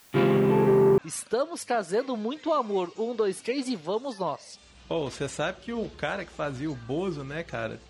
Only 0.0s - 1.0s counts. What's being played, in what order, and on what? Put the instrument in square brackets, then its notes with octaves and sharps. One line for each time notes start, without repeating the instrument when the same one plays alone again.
[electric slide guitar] C#3 E3 G#3 C4 [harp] F4 G4
[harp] A4
G#4
G4 A4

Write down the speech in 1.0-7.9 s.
Estamos trazendo muito amor. Um, dois, três e vamos nós. Ô, você sabe que o cara que fazia o Bozo, né, cara?